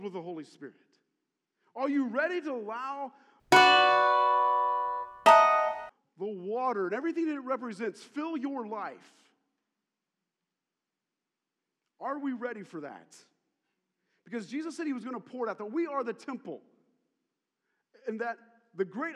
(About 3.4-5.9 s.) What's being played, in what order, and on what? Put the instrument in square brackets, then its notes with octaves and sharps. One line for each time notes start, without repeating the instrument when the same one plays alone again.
[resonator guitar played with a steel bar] F#4 [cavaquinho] B4 D5
[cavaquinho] D#5 F#5 [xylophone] E5 A5 A#5